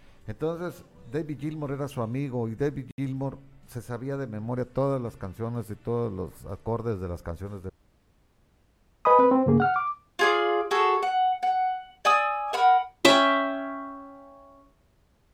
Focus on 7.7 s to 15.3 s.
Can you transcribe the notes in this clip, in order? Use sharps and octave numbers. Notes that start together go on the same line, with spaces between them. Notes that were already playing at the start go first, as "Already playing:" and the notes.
B4 D#5 G#5 B5 D#6
C4 B4
C4
G2 C#3 A#3 G#4
F#5 F6
D6
F4 G#4 D5
F#4 G#4 A4
F#5
F#5
D5 G#5 D#6 E6
A#4 F#5 B5
C#4 E5 G5